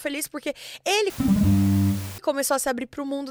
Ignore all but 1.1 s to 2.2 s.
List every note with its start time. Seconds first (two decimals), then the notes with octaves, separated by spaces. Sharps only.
1.20 C4
1.28 G3
1.36 G#3
1.44 G2